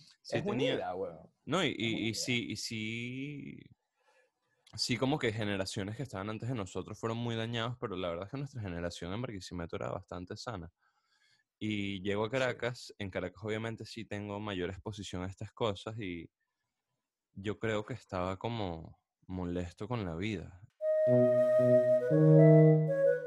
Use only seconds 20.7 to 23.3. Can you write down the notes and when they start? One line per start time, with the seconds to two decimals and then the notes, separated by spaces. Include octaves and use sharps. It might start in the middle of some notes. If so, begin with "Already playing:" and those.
20.81 D#5
21.07 B2
21.59 B2
22.00 B4
22.11 D#3 C#5
22.37 E5
22.88 C#5
23.05 B4